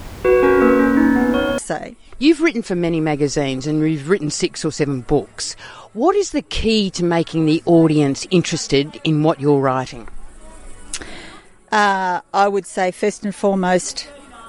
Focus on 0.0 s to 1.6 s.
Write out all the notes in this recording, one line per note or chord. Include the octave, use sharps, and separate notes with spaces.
F#4 B4
C#4 A#4
A#3 B4
C#4
D#4
B3
B3 C#5